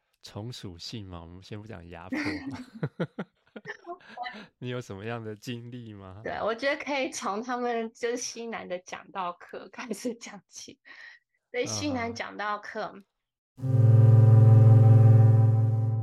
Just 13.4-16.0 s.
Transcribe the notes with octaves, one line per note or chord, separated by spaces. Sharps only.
A2 C3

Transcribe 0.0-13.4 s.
从属性吗？我们先不讲压迫。你有什么样的经历吗？对，我觉得可以从他们就是西南的讲道课开始讲起。所以西南讲道课